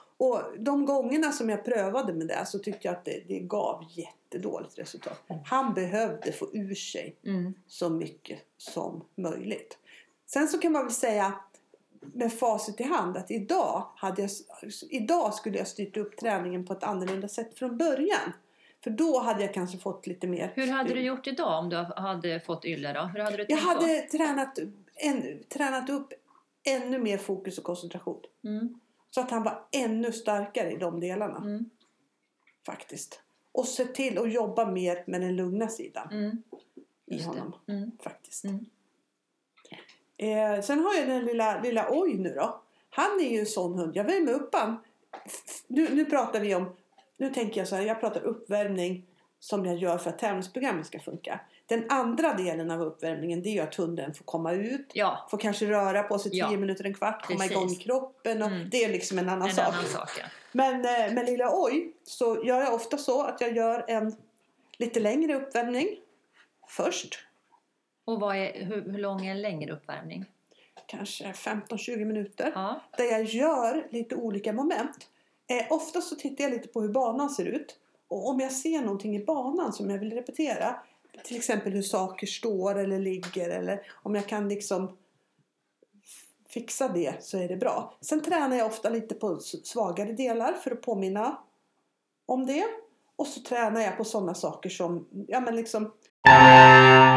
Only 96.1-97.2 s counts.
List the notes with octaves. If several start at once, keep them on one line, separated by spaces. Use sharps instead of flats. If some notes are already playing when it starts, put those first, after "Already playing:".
C3 A5 A#5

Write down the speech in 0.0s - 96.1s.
Och de gångerna som jag prövade med det så tyckte jag att det, det gav jättedåligt resultat. Han behövde få ur sig Mm. så mycket som möjligt. Sen så kan man väl säga med facit i hand att idag, hade jag, idag skulle jag styrt upp träningen på ett annorlunda sätt från början. För då hade jag kanske fått lite mer Hur hade du gjort idag om du hade fått ylle då? Hur hade du Jag hade tränat, en, tränat upp ännu mer fokus och koncentration. Mm. Så att han var ännu starkare i de delarna. Mm. Faktiskt. Och se till att jobba mer med den lugna sidan Mm. i honom. Mm. Faktiskt. Eh, sen har jag den lilla, lilla Oj nu då. Han är ju en sån hund. Jag värmer upp han. Nu, nu pratar vi om, nu tänker jag så här, jag pratar uppvärmning som jag gör för att tävlingsprogrammet ska funka. Den andra delen av uppvärmningen det är att hunden får komma ut. Ja, Får kanske röra på sig 10 Ja. minuter, en kvart, komma Precis. igång i kroppen. Och Mm. Det är liksom en annan en sak. annan sak ja. Men eh, med lilla Oj så gör jag ofta så att jag gör en lite längre uppvärmning först. Och vad är, hur, hur lång är en längre uppvärmning? Kanske 15-20 minuter. Ja. Där jag gör lite olika moment. Eh, ofta så tittar jag lite på hur banan ser ut. Och om jag ser någonting i banan som jag vill repetera. Till exempel hur saker står eller ligger. Eller om jag kan liksom fixa det så är det bra. Sen tränar jag ofta lite på svagare delar för att påminna om det. Och så tränar jag på sådana saker som, ja, men liksom,